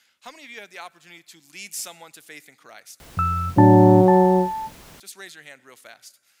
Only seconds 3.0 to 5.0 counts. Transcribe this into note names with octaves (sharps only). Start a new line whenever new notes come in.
F2 E6
A2 F#3 D4 A5
A5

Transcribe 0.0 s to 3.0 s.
how many of you have the opportunity to lead someone to faith in Christ?